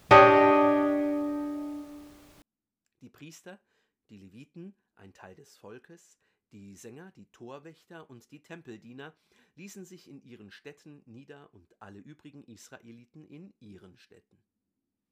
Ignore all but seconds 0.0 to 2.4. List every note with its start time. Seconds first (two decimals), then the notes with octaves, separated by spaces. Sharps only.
0.11 D4 G4 C#5 D#5